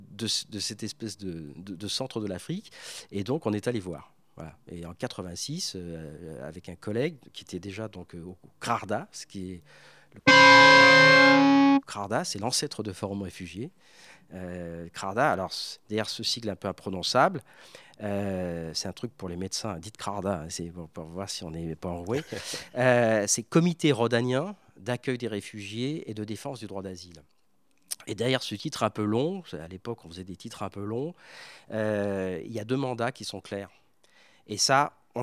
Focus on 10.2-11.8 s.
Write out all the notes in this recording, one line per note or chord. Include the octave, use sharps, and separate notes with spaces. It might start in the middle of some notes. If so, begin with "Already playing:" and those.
C#4 C5 B5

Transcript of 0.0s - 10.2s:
de, cette espèce de, centre de l'Afrique. Et donc on est allé voir. Et en 86, euh, avec un collègue qui était déjà donc euh, au CRARDA, ce qui est le